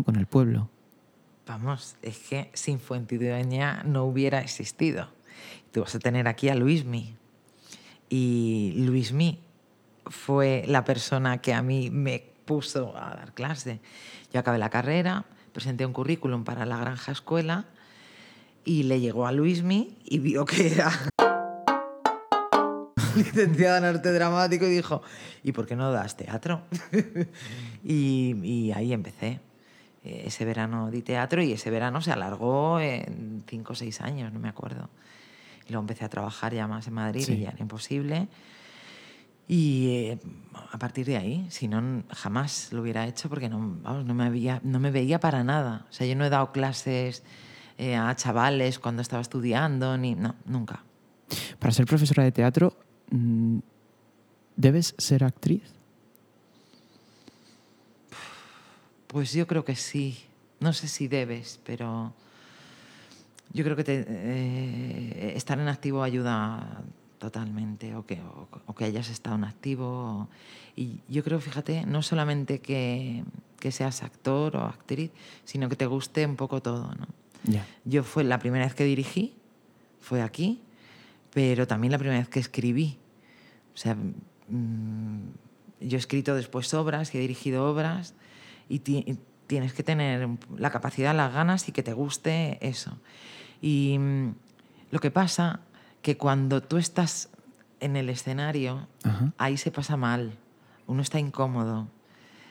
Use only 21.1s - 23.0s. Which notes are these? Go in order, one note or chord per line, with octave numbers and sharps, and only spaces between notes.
F3 G3 A#4
C#4 D#4
A4
G#4
G#3 D4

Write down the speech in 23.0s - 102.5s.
licenciada en arte dramático y dijo, ¿y por qué no das teatro? y, y, ahí empecé. Ese verano di teatro y ese verano se alargó en cinco o seis años, no me acuerdo. Y luego empecé a trabajar ya más en Madrid y ya era imposible. Y eh, a partir de ahí, si no, jamás lo hubiera hecho porque no, vamos, no, me había, no me veía para nada. O sea, yo no he dado clases eh, a chavales cuando estaba estudiando, ni. No, nunca. Para ser profesora de teatro, mm, ¿debes ser actriz? Pues yo creo que sí. No sé si debes, pero yo creo que eh, estar en activo ayuda totalmente, o que, o, que hayas estado en activo. Y yo creo, fíjate, no solamente que, que, seas actor o actriz, sino que te guste un poco todo. ¿no? Yo fue la primera vez que dirigí, fue aquí, pero también la primera vez que escribí. O sea, mm, yo he escrito después obras y he dirigido obras y, tienes que tener la capacidad, las ganas y que te guste eso. Y mm, lo que pasa que cuando tú estás en el escenario, ahí se pasa mal, uno está incómodo